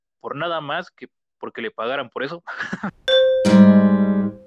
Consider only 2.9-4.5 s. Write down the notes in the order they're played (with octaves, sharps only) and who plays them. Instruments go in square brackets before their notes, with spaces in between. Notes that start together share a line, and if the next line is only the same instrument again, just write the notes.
[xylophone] C5
[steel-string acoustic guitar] G#2 G3 G#3